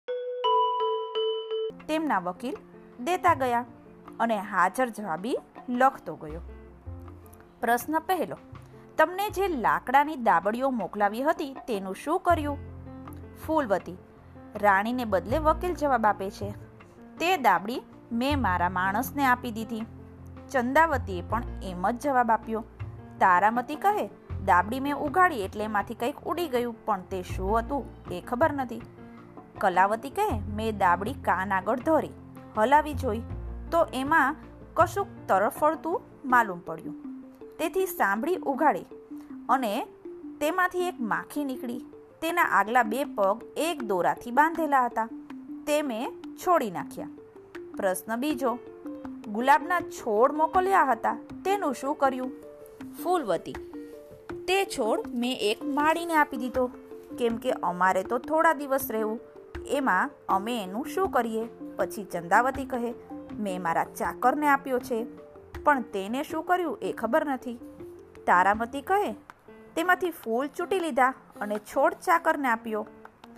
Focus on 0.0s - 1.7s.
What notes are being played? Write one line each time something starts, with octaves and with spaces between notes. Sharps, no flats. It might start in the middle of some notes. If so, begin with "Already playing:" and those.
B4
A4 B5
A4
A4
A4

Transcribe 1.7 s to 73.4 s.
તેમના વકીલ દેતા ગયા. અને હાજર જવાબી લખતો ગયો. પ્રશ્ન પહેલો, તમને જે લાકડાની દાબડીઓ મોકલાવી હતી તેનું શું કર્યું? ફૂલવતી, રાણીને બદલે વકીલ જવાબ આપે છે. તે દાબડી મેં મારા માણસને આપી દીધી. ચંદાવતીએ પણ એમ જ જવાબ આપ્યો, તારામતી કહે, દાબડી મેં ઉગાડી એટલે એમાંથી કંઈક ઉડી ગયું, પણ તે શું હતું એ ખબર નથી. કલાવતી કહે, મેં દાબડી કાન આગળ ધરી, હલાવી જોઈ તો એમાં કશુંક તરફળતું માલુમ પડ્યું. તેથી સાંભળી ઉઘાડી અને તેમાંથી એક માખી નીકળી. તેના આગલા બે પગ એક દોરાથી બાંધેલા હતા. તે મેં છોડી નાખ્યા. પ્રશ્ન બીજો, ગુલાબના છોડ મોકલ્યા હતા, તેનું શું કર્યું? ફૂલવતી, તે છોડ મેં એક માળીને આપી દીધો. કેમ કે અમારે તો થોડા દિવસ રહેવું. એમાં અમે એનું શું કરીએ? પછી ચંદાવતી કહે મેં મારા ચાકરને આપ્યો છે, પણ તેને શું કર્યું એ ખબર નથી. તારામતી કહે, તેમાંથી ફૂલ ચૂંટી લીધા અને છોડ ચાકરને આપ્યો.